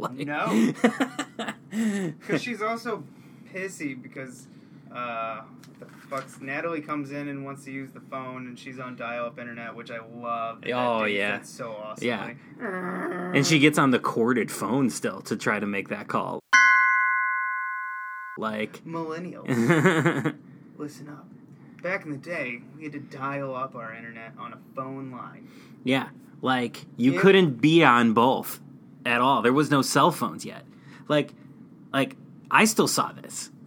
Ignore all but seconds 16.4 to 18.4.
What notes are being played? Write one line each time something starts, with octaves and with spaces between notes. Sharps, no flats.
C6 F#6 G#6 B6 C7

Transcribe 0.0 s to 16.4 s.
Like No. Because she's also pissy because uh, the fuck's Natalie comes in and wants to use the phone, and she's on dial-up internet, which I love. Oh, yeah. that's so awesome. Yeah. Like, and she gets on the corded phone still to try to make that call.